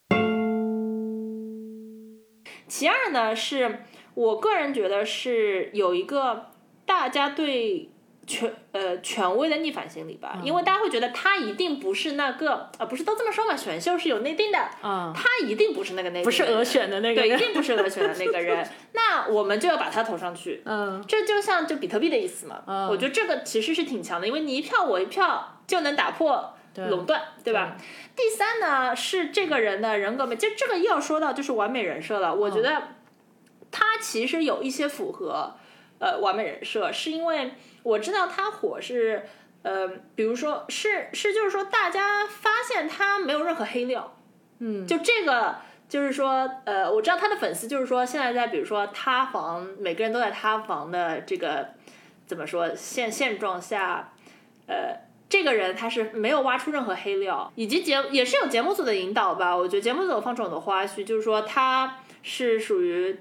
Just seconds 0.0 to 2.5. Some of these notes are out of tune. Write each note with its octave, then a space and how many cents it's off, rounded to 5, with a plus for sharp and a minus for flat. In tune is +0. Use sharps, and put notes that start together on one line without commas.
A3 +0 F5 +0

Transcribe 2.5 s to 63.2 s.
其二呢，是我个人觉得是有一个大家对。权呃权威的逆反心理吧，因为大家会觉得他一定不是那个啊，不是都这么说嘛？选秀是有内定的，嗯，他一定不是那个内定，不是俄选的那个，对，一定不是俄选的那个人。那我们就要把他投上去，嗯，这就像就比特币的意思嘛。嗯，我觉得这个其实是挺强的，因为你一票我一票就能打破垄断，对吧？第三呢是这个人的人格美，就这个又要说到就是完美人设了。我觉得他其实有一些符合。呃，完美人设是因为我知道他火是，呃，比如说是是就是说大家发现他没有任何黑料，嗯，就这个就是说，呃，我知道他的粉丝就是说现在在比如说塌房，每个人都在塌房的这个怎么说现现状下，呃，这个人他是没有挖出任何黑料，以及节也是有节目组的引导吧，我觉得节目组放出很多花絮，就是说他是属于。